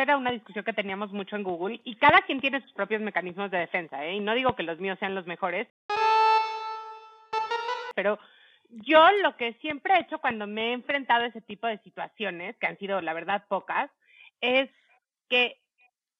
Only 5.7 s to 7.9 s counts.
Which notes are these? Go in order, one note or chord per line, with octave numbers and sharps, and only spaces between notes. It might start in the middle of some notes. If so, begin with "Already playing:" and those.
G#4
A4
A4
A#4
B4